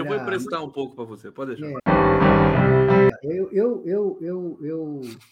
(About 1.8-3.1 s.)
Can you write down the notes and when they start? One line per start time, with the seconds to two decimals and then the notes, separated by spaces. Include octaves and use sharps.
1.86 G#1 G2 D#3 G3 C#4
2.20 G#1 G2 D#3 G3 C#4
2.53 C2 C3 G3
2.88 C3 G3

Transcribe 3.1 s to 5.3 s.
É, eu, eu, eu, eu, eu,